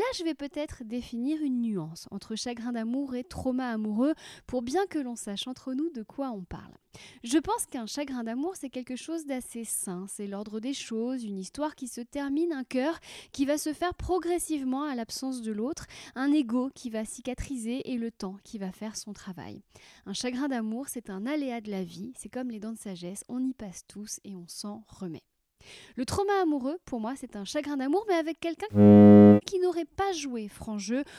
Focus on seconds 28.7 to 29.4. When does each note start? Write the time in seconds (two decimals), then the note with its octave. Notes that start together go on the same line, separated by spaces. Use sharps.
28.72 G#2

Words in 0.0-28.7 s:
là, je vais peut-être définir une nuance entre chagrin d'amour et trauma amoureux pour bien que l'on sache entre nous de quoi on parle. Je pense qu'un chagrin d'amour, c'est quelque chose d'assez sain, c'est l'ordre des choses, une histoire qui se termine, un cœur qui va se faire progressivement à l'absence de l'autre, un ego qui va cicatriser et le temps qui va faire son travail. Un chagrin d'amour, c'est un aléa de la vie, c'est comme les dents de sagesse, on y passe tous et on s'en remet. Le trauma amoureux, pour moi, c'est un chagrin d'amour, mais avec quelqu'un